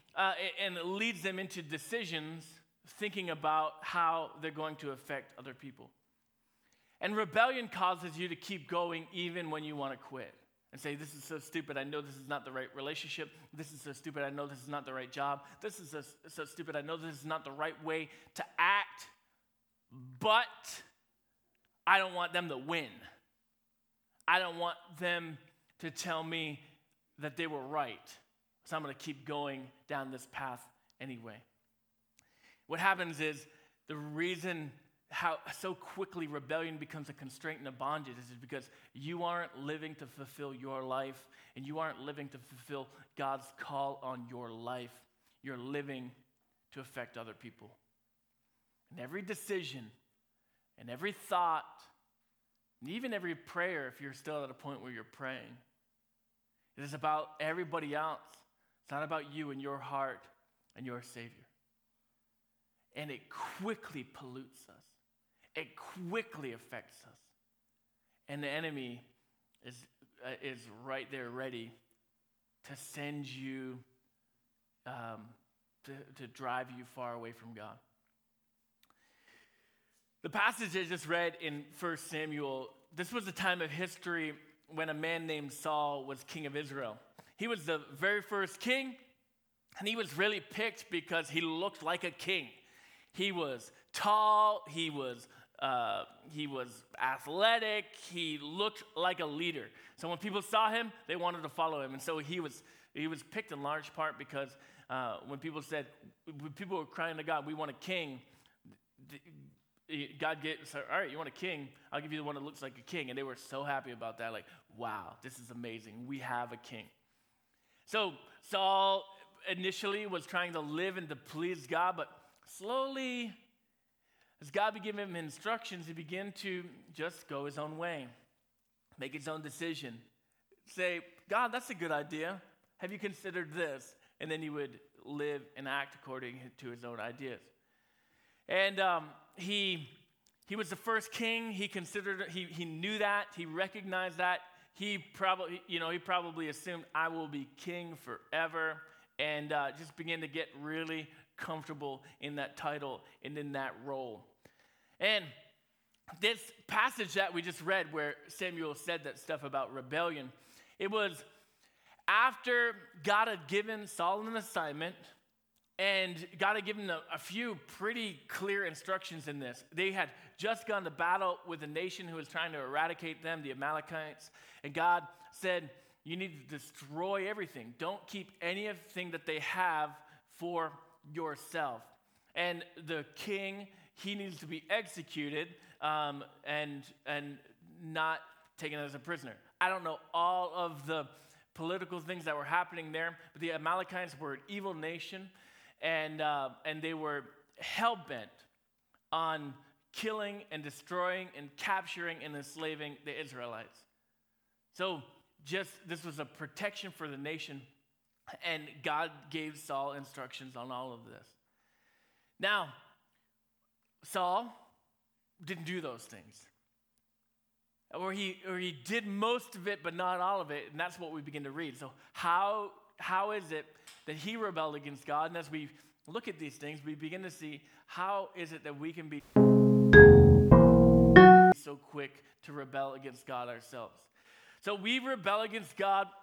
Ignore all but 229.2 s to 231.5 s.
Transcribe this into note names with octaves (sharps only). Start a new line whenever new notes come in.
C3 G#3 C4
F1 D#2 G#4
B1 E3 A#3 C5
F#3 F#4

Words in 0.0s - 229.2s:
uh, and leads them into decisions thinking about how they're going to affect other people. And rebellion causes you to keep going even when you want to quit and say, This is so stupid. I know this is not the right relationship. This is so stupid. I know this is not the right job. This is so, so stupid. I know this is not the right way to but I don't want them to win. I don't want them to tell me that they were right. So I'm going to keep going down this path anyway. What happens is the reason how so quickly rebellion becomes a constraint and a bondage is because you aren't living to fulfill your life and you aren't living to fulfill God's call on your life. You're living to affect other people. And every decision and every thought, and even every prayer, if you're still at a point where you're praying, it is about everybody else. It's not about you and your heart and your Savior. And it quickly pollutes us it quickly affects us. And the enemy is, uh, is right there ready to send you, um, to, to drive you far away from God. The passage I just read in 1 Samuel, this was a time of history when a man named Saul was king of Israel. He was the very first king, and he was really picked because he looked like a king. He was tall, he was uh, he was athletic. He looked like a leader. So when people saw him, they wanted to follow him. And so he was, he was picked in large part because uh, when people said, when people were crying to God, we want a king, God get said, all right, you want a king? I'll give you the one that looks like a king. And they were so happy about that. Like, wow, this is amazing. We have a king. So Saul initially was trying to live and to please God, but slowly as God began giving him instructions, he began to just go his own way, make his own decision. Say, God, that's a good idea. Have you considered this? And then he would live and act according to his own ideas. And um, he, he was the first king. He considered, he, he knew that. He recognized that. He probably, you know, he probably assumed, I will be king forever. And uh, just began to get really comfortable in that title and in that role. And this passage that we just read, where Samuel said that stuff about rebellion, it was after God had given Saul an assignment, and God had given a, a, few pretty clear instructions in this. They had just gone to battle with a nation who was trying to eradicate them, the Amalekites. And God said, You need to destroy everything. Don't keep anything that they have for yourself. And the king he needs to be executed um, and, and not taken as a prisoner. I don't know all of the political things that were happening there, but the Amalekites were an evil nation, and, uh, and they were hell bent on killing and destroying and capturing and enslaving the Israelites. So, just this was a protection for the nation, and God gave Saul instructions on all of this. Now, Saul didn't do those things. Or he, or he did most of it, but not all of it. And that's what we begin to read. So, how, how is it that he rebelled against God? And as we look at these things, we begin to see how is it that we can be